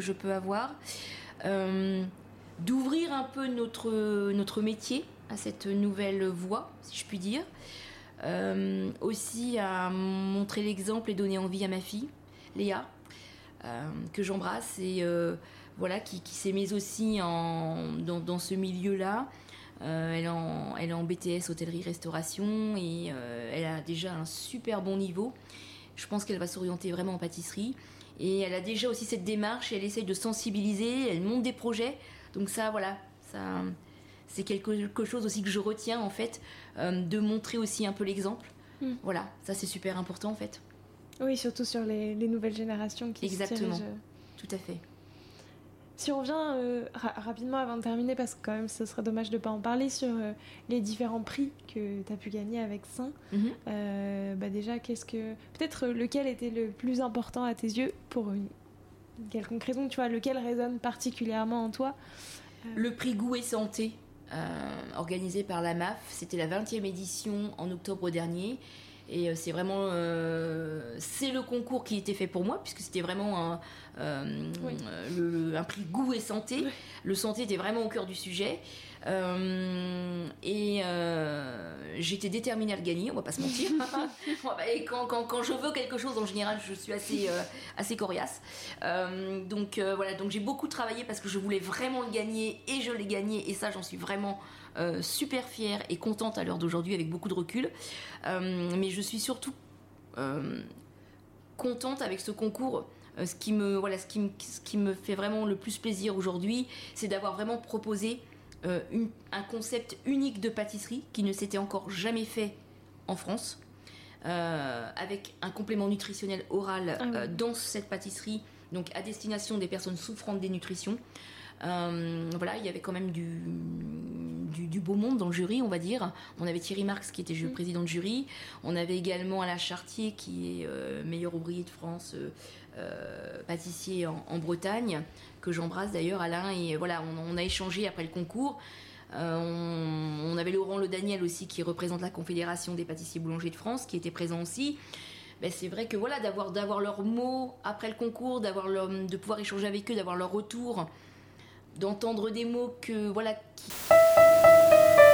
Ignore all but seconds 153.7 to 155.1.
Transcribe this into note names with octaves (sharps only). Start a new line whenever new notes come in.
E5
E5
E5
D#5
D5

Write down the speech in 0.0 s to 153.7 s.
je peux avoir euh, d'ouvrir un peu notre, notre métier à cette nouvelle voie, si je puis dire. Euh, aussi à montrer l'exemple et donner envie à ma fille, Léa, que j'embrasse et voilà, qui, s'est mise aussi en, dans, ce milieu-là. elle, est en, elle est en BTS hôtellerie-restauration et elle a déjà un super bon niveau. Je pense qu'elle va s'orienter vraiment en pâtisserie. Et elle a déjà aussi cette démarche, elle essaye de sensibiliser, elle monte des projets. Donc ça, voilà, ça, c'est quelque chose aussi que je retiens en fait, euh, de montrer aussi un peu l'exemple. Hmm. Voilà, ça c'est super important en fait. Oui, surtout sur les, nouvelles générations qui Exactement. Se Tout à fait. Si on revient euh, rapidement avant de terminer, parce que quand même ce serait dommage de ne pas en parler, sur euh, les différents prix que tu as pu gagner avec Saint, mhm. euh, bah déjà, qu'est-ce que. Peut-être lequel était le plus important à tes yeux pour une, quelconque raison, tu vois, lequel résonne particulièrement en toi Le prix Goût et Santé, organisé par la MAF, c'était la 20e édition en octobre dernier. Et euh, c'est vraiment euh, c'est le concours qui était fait pour moi puisque c'était vraiment un, euh, un prix goût et santé. Le santé était vraiment au cœur du sujet. et j'étais déterminée à le gagner, on va pas se mentir. et quand, quand, quand, je veux quelque chose, en général, je suis assez, assez coriace. donc voilà, donc j'ai beaucoup travaillé parce que je voulais vraiment le gagner et je l'ai gagné. Et ça, j'en suis vraiment euh, super fière et contente à l'heure d'aujourd'hui avec beaucoup de recul. Euh, mais je suis surtout euh, contente avec ce concours. ce, qui me, voilà, ce, qui me, ce qui me fait vraiment le plus plaisir aujourd'hui, c'est d'avoir vraiment proposé un concept unique de pâtisserie qui ne s'était encore jamais fait en France. avec un complément nutritionnel oral ah dans cette pâtisserie, donc à destination des personnes souffrant de dénutrition. Euh, voilà, il y avait quand même du, du, beau monde dans le jury, on va dire. On avait Thierry Marx qui était mm. président de jury. On avait également Alain Chartier qui est euh, meilleur ouvrier de France, euh, pâtissier en, Bretagne, que j'embrasse d'ailleurs Alain. Et voilà, on, a échangé après le concours. on, avait Laurent Le Daniel aussi qui représente la Confédération des pâtissiers boulangers de France qui était présent aussi. Ben, c'est vrai que voilà d'avoir d'avoir leurs mots après le concours, d'avoir de pouvoir échanger avec eux, d'avoir leur retour d'entendre des mots que voilà